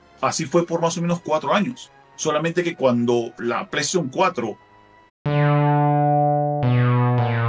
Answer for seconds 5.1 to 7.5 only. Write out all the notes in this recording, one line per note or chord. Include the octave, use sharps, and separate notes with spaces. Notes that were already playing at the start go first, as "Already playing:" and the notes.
D3
B2
A#2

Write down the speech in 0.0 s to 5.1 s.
Así fue por más o menos cuatro años. Solamente que cuando la PlayStation 4